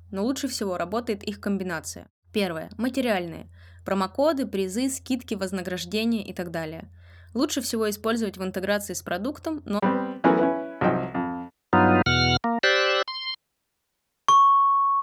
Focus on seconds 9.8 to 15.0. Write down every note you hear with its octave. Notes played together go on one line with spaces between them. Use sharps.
G3 B3 C4
E3 F#3 A3 B3 C#4 A#4
C#4 E4 B4
C2 F3 F#3 D#4 G5
F2
G2 F#3 B3 D#4 F4
E2 B2 F#5 F6
A#3
G4 C5 D5 E6 F#6
C6
C#6